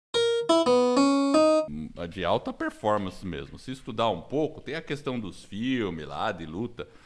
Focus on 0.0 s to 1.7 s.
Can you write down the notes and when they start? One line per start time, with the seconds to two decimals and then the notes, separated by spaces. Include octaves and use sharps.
0.14 A#4
0.49 E4
0.66 B3
0.97 C#4
1.34 D#4